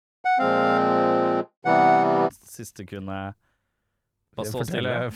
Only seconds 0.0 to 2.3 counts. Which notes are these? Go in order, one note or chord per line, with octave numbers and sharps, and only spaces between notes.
F#5
A#2 F3 G#3 C4 F5
C3 E3 G3 B3 F#5